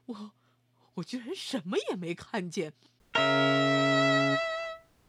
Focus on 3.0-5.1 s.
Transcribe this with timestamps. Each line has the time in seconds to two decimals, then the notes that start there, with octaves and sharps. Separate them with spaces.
3.15 C#3 A#4 E5